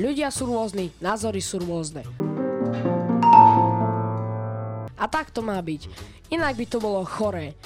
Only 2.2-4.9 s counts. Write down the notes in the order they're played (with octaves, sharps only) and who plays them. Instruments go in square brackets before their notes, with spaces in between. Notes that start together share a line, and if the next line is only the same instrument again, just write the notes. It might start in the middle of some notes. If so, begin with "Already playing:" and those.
Already playing: [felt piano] D#3 G3 B3
C4
A#2
F3
A#3
[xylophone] A#5
[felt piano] A2 [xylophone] A5
[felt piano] F3
A3